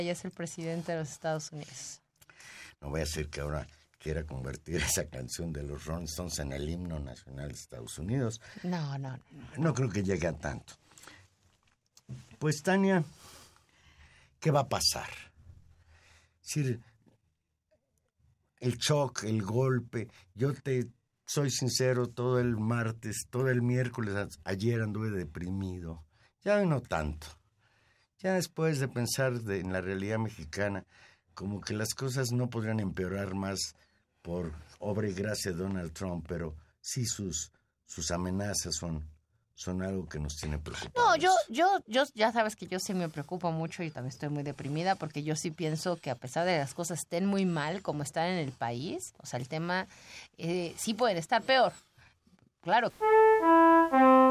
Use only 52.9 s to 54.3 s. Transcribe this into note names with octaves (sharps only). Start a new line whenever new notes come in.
A4
E4
C4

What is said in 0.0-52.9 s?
ya es el presidente de los Estados Unidos. No voy a decir que ahora quiera convertir esa canción de los Rolling Stones en el himno nacional de Estados Unidos. No, no, no. No creo que llegue a tanto. Pues Tania, ¿qué va a pasar? Decir, el shock, el golpe, yo te soy sincero, todo el martes, todo el miércoles, ayer anduve deprimido. Ya no tanto. Ya después de pensar en la realidad mexicana, como que las cosas no podrían empeorar más por obra y gracia de Donald Trump, pero sí sus, sus amenazas son son algo que nos tiene preocupados. No, yo, yo, yo, ya sabes que yo sí me preocupo mucho y también estoy muy deprimida porque yo sí pienso que a pesar de las cosas estén muy mal como están en el país, o sea, el tema eh, sí pueden estar peor. Claro